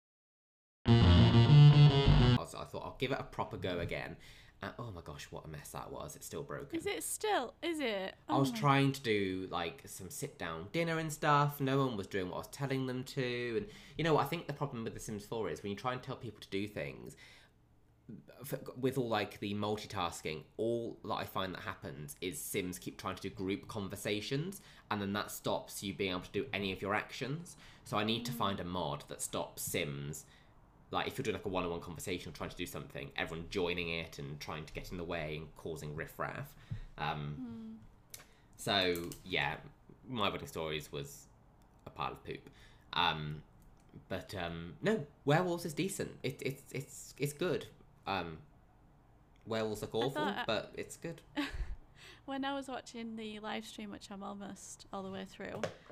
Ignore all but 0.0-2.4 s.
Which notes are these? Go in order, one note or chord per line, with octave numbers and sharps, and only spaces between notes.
A#2
F2
A#2
A#2
D3
D3
C#3
G1
B2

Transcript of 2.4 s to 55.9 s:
I, was, I thought I'll give it a proper go again. And, oh my gosh, what a mess that was! It's still broken. Is it still? Is it? I Oh was my- trying to do like some sit down dinner and stuff. No one was doing what I was telling them to. And you know, I think the problem with The Sims 4 is when you try and tell people to do things with all like the multitasking, all that I find that happens is Sims keep trying to do group conversations, and then that stops you being able to do any of your actions. So I need to mm. find a mod that stops Sims like if you're doing like a one-on-one conversation or trying to do something, everyone joining it and trying to get in the way and causing riffraff. Um, So yeah, my wedding stories was a pile of poop. Um, but um, no, werewolves is decent. It, it's it's it's good. Um, werewolves look awful, thought I- but it's good. when I was watching the live stream, which I'm almost all the way through,